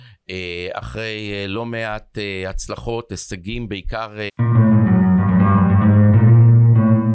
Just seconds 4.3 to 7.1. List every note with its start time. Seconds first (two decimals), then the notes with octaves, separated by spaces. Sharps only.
4.39 A#2
4.55 A2
4.71 G#2
4.86 F#2
5.18 G2
5.29 F#2
5.40 G2
5.58 F#2
5.70 G2
5.81 G#2
6.14 A#2
6.76 A2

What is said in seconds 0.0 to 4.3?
אה, אחרי אה, לא מעט אה, הצלחות, הישגים, בעיקר